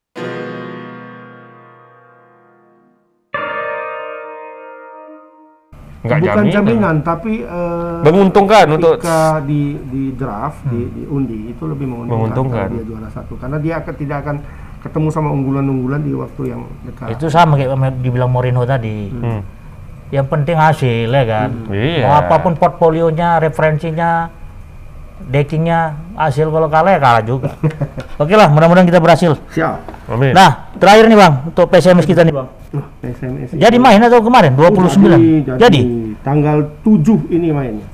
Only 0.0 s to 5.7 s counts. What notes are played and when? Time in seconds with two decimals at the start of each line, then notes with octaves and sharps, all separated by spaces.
0.16 B2 D#3 F3 F#3 G#3 B3
3.34 D#4 A#4 C5 D5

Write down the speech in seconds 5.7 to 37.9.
Enggak bukan jaminan, tapi eh, Menguntungkan untuk ketika di di draft di, di undi itu lebih menguntungkan, Menguntungkan. dia juara satu karena dia akan tidak akan ketemu sama unggulan-unggulan di waktu yang dekat. Itu sama kayak yang dibilang Mourinho tadi. Hmm. Yang penting hasil ya kan. Iya. Mau apa pun portfolionya, referensinya, deckingnya, hasil kalau kalah ya kalah juga. Oke lah, mudah-mudahan kita berhasil. Siap. Amin. Nah, terakhir nih bang, untuk PSMS kita nih bang. Nah, SMS Jadi main atau kemarin? 29? Oh, jadi, Jadi? Tanggal 7 ini mainnya.